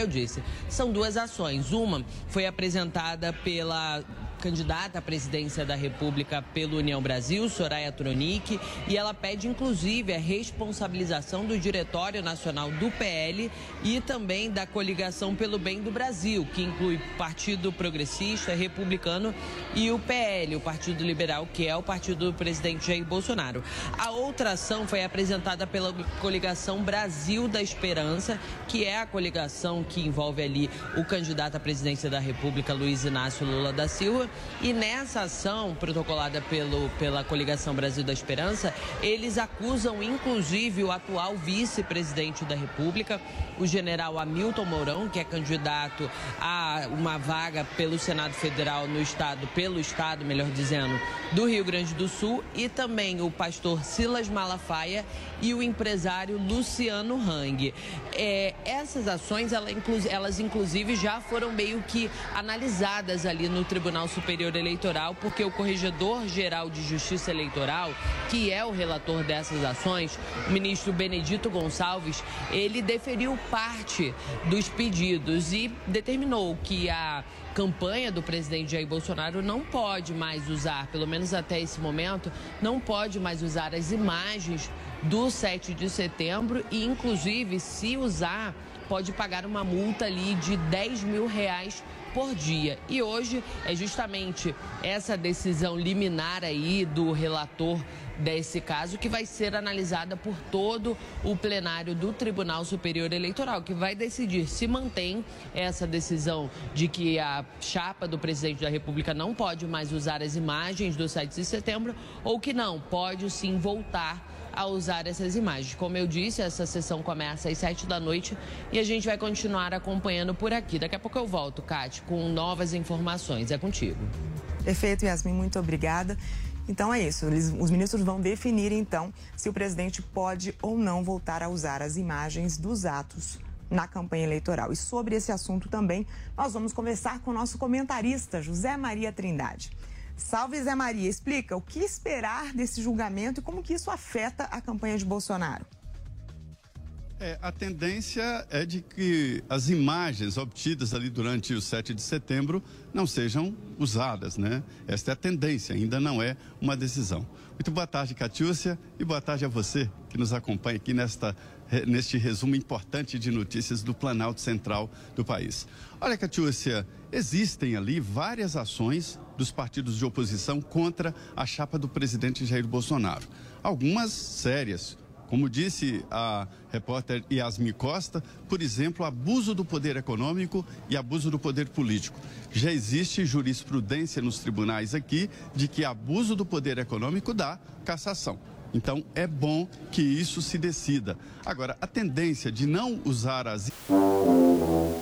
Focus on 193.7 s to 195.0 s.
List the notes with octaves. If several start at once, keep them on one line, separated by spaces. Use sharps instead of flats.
G2
F2
E2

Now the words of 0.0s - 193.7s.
eu disse, são duas ações. Uma foi apresentada pela candidata à presidência da República pelo União Brasil, Soraya Tronic, e ela pede inclusive a responsabilização do Diretório Nacional do PL e também da coligação pelo bem do Brasil, que inclui Partido Progressista, Republicano e o PL, o Partido Liberal, que é o partido do presidente Jair Bolsonaro. A outra ação foi apresentada pela coligação Brasil da Esperança, que é a coligação que envolve ali o candidato à presidência da República, Luiz Inácio Lula da Silva, e nessa ação protocolada pelo, pela coligação Brasil da Esperança, eles acusam inclusive o atual vice-presidente da República, o general Hamilton Mourão, que é candidato a uma vaga pelo Senado Federal no estado, pelo estado, melhor dizendo, do Rio Grande do Sul, e também o pastor Silas Malafaia e o empresário Luciano Hang. É, essas ações, elas, inclusive já foram meio que analisadas ali no Tribunal Superior Eleitoral, porque o Corregedor Geral de Justiça Eleitoral, que é o relator dessas ações, o ministro Benedito Gonçalves, ele deferiu parte dos pedidos e determinou que a campanha do presidente Jair Bolsonaro não pode mais usar, pelo menos até esse momento, não pode mais usar as imagens do 7 de setembro e, inclusive, se usar, pode pagar uma multa ali de 10 mil reais por dia. E hoje é justamente essa decisão liminar aí do relator desse caso que vai ser analisada por todo o plenário do Tribunal Superior Eleitoral, que vai decidir se mantém essa decisão de que a chapa do presidente da República não pode mais usar as imagens do 7 de setembro ou que não, pode sim voltar a usar essas imagens. Como eu disse, essa sessão começa às 7 da noite e a gente vai continuar acompanhando por aqui. Daqui a pouco eu volto, Kate, com novas informações. É contigo. Perfeito, Yasmin, muito obrigada. Então é isso, eles, os ministros vão definir então se o presidente pode ou não voltar a usar as imagens dos atos na campanha eleitoral. E sobre esse assunto também, nós vamos conversar com o nosso comentarista, José Maria Trindade. Salve Zé Maria, explica o que esperar desse julgamento e como que isso afeta a campanha de Bolsonaro. É, a tendência é de que as imagens obtidas ali durante o 7 de setembro não sejam usadas, né? Esta é a tendência, ainda não é uma decisão. Muito boa tarde, Catiúcia, e boa tarde a você que nos acompanha aqui nesta, neste resumo importante de notícias do Planalto Central do país. Olha, Catiúcia, existem ali várias ações dos partidos de oposição contra a chapa do presidente Jair Bolsonaro. Algumas sérias, como disse a repórter Yasmi Costa, por exemplo, abuso do poder econômico e abuso do poder político. Já existe jurisprudência nos tribunais aqui de que abuso do poder econômico dá cassação. Então é bom que isso se decida. Agora, a tendência de não usar as